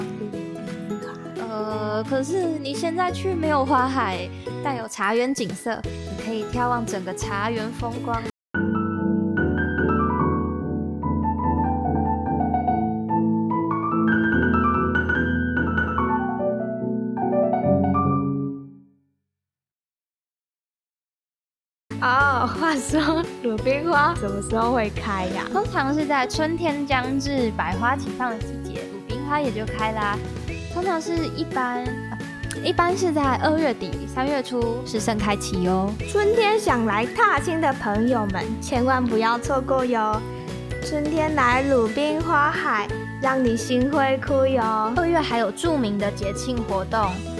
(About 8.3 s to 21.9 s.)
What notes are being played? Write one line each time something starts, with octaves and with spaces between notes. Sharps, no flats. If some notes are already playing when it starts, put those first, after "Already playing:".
G2 E3 A3 F#6
E6
G2 E3 A3
E2 D3 F#3 A3 F#6
G6
E2 D3 F#3 A3 F#6
E6
D6
B5
E2 D3 F#3 A3 C#6
E2 D3 F#3 A3
E2 D3 A3 B5
A5
B5
E2 D3 A3 A5
A5
G5
E2 D3 A3 F#5
G5
A5
E2 D3 A3 G5
F#5
F#5
A2 E3 A3 F#5
A2 E3 A3 A5
A2 E3 A3 B5
C#6
D6
A2 E3 A3 E6
G6
F#6
G6
E2 B2 F#3 A3 F#6
F#6
E6
D6
E2 B2 F#3 A3 E6
F#6
F#6
E2 B2 F#3 A3 G6
E2 B2 F#3 A3 F#6
E6
F#6
E6
B2 F#3 A3 C#6
A5
G5
F#5
B2 F#3 A3 D5
E5
B2 F#3 A3
G5
B2 F#3 A3 F#5
D5
E5
F#5
F#2 C#3 G3 D5
F#5
D6
C#3 G3